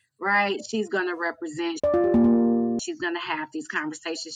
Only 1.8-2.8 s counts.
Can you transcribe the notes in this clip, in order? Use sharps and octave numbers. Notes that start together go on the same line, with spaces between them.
D5
F4
G4
A#3
A#3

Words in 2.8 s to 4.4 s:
She's going to have these conversations.